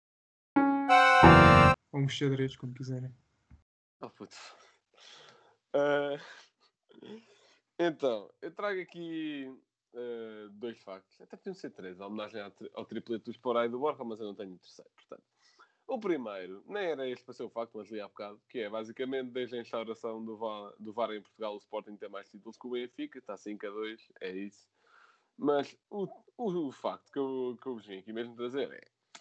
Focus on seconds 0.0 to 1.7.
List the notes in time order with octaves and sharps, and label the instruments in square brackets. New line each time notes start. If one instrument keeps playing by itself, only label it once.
[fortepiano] C#4
[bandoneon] C5 G5 E6 [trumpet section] F#5
[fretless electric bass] F#1 E2 [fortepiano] E3 F#4 A#5 [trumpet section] A#4 D5 F5